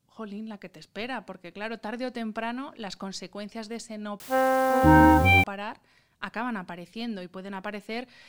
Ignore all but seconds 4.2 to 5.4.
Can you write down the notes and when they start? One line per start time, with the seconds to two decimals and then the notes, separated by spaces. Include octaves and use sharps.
4.30 C4
4.70 B3
4.83 D#2 D#4
5.23 F#2 G5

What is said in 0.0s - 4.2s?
jolín, la que te espera, porque claro, tarde o temprano las consecuencias de ese no